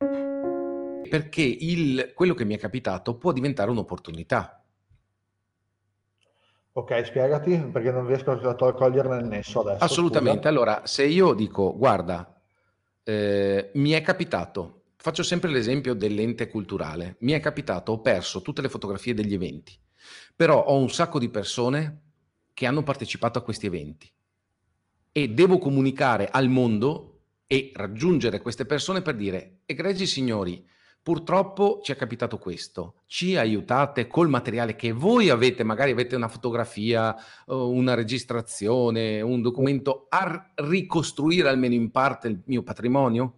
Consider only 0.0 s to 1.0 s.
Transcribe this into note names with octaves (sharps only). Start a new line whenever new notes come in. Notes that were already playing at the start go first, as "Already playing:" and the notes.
C#4
F4